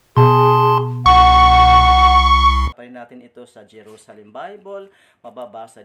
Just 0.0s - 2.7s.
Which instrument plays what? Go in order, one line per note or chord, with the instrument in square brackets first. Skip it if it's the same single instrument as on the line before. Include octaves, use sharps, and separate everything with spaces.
[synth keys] B2 [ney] G#4 [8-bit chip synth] A5 C6
[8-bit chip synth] C2 [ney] F#5 [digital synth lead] C#6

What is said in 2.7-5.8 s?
pa rin natin ito sa Jerusalem Bible, mababasa